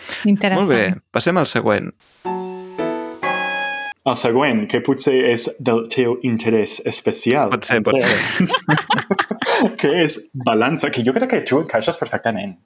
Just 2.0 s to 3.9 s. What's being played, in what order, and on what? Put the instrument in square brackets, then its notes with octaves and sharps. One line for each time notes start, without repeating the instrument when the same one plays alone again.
[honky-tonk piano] F#3 A5
[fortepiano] B3 E4 A4
[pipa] D#3 C4 C#4 [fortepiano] F#3 [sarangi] G#5 [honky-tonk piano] B6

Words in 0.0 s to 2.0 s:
Interessant. Molt bé. Passem al següent.